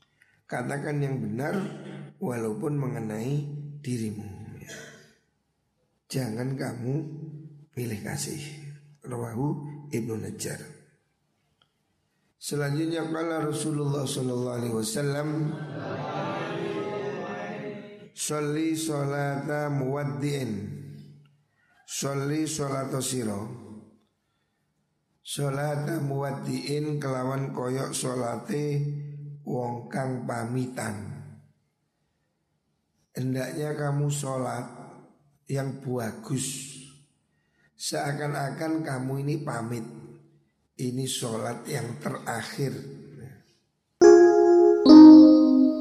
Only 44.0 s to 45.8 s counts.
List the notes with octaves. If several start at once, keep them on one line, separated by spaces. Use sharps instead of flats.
F4 G#4
C4 D#4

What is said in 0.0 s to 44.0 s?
Katakan yang benar Walaupun mengenai dirimu ya. Jangan kamu pilih kasih Rawahu Ibnu Najjar. Selanjutnya kala Rasulullah sallallahu alaihi wasallam Sholli sholata muwaddi'in. Sholli sholata siro Sholata muwaddi'in kelawan koyok sholate wong kang pamitan. Hendaknya kamu sholat yang bagus Seakan-akan kamu ini pamit. Ini sholat yang terakhir.